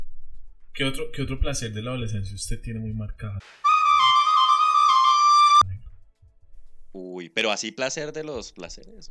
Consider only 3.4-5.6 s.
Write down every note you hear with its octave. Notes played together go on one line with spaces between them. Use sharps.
D6
D#6
D6
C6
D6
D#6
C6
D6
D#6
D6
C6
D6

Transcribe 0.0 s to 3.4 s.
¿Qué otro, ¿Qué otro placer de la adolescencia usted tiene muy marcado,